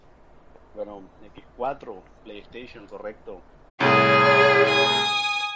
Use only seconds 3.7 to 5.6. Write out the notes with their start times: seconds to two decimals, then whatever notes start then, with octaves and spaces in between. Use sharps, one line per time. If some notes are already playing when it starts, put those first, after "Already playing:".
3.81 C2 A2 G#4 C#5
4.65 G#5 D#6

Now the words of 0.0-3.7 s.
Bueno, X4, PlayStation, correcto.